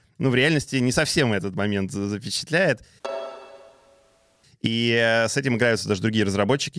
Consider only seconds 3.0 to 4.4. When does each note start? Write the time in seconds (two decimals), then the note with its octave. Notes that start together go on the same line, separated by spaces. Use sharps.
3.05 C#5 E5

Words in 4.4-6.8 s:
И э, с этим играются даже другие разработчики.